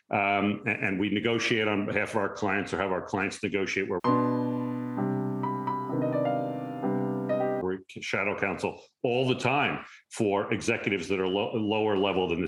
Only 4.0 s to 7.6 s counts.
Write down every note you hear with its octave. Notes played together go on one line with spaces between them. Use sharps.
B2 B3 D4 C6
C3 G3 D4
B5
B5
C3 D#3 B3 D4
D#5
D5
F5
C3 G3 B3 D4
D#5
G4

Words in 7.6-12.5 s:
we're shadow counsel all the time for executives that are lo- lower level than the